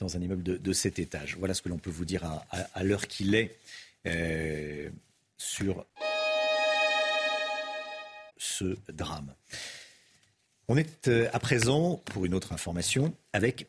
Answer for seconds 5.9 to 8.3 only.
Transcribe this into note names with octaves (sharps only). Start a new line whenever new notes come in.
D#5 G#5